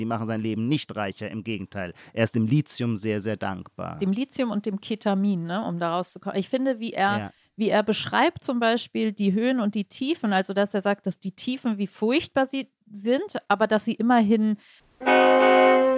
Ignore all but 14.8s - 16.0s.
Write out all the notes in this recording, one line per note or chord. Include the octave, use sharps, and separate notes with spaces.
C#3 G#3 C4 D#4 F#4
C#3 G#3 D#4 F#4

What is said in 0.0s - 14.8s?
Die machen sein Leben nicht reicher. Im Gegenteil, er ist dem Lithium sehr, sehr dankbar. Dem Lithium und dem Ketamin, ne, um daraus zu kommen. Ich finde, wie er, ja. wie er beschreibt zum Beispiel die Höhen und die Tiefen, also dass er sagt, dass die Tiefen wie furchtbar sie sind, aber dass sie immerhin